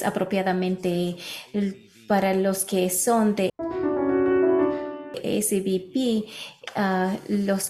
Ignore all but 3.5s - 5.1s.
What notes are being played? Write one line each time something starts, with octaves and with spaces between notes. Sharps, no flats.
E4
F#4
D4
C#4
F#4
F#4
E4
D4